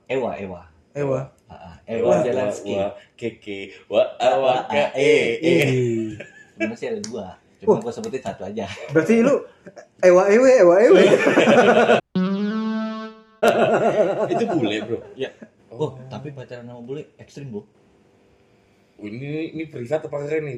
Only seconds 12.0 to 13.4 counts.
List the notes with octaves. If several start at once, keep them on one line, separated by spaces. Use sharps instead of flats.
F#3
G3
G#3
A3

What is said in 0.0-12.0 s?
Ewa, Ewa. Ewa. Ah, ah. Ewa Zelensky. Wa, keke, wa, awa, ka, e, e. Ih. Sebenarnya sih ada dua. Cuma gue sebutin satu aja. Berarti lu Ewa Ewe, Ewa Ewe.